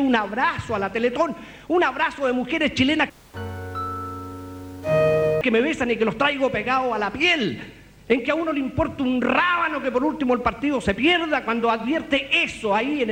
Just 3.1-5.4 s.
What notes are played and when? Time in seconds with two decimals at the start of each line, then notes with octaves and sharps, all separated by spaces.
3.34 F#2 A3 F#6
3.75 E6
4.86 C#2 A#2 D#3 D#5